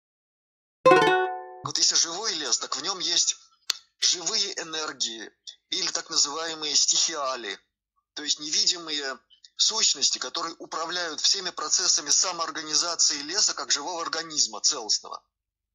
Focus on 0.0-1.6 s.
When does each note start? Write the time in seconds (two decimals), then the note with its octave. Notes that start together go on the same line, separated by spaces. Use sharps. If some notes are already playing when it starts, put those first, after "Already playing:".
0.86 C5
0.91 F#4
0.96 A#4
1.01 A4
1.07 F#4